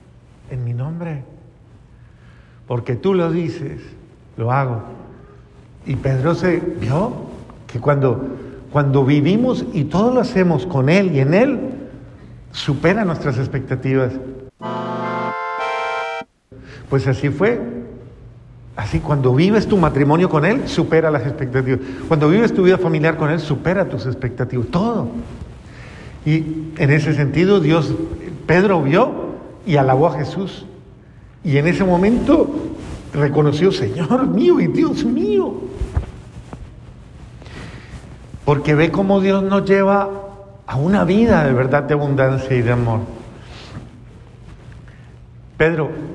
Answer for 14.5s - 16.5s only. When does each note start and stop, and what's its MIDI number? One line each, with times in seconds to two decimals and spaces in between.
14.62 15.29 47
14.62 15.29 53
14.62 15.29 57
14.62 14.88 83
15.03 16.02 69
15.03 16.02 72
15.03 16.02 77
15.59 16.21 70
15.59 16.21 76
15.59 16.21 79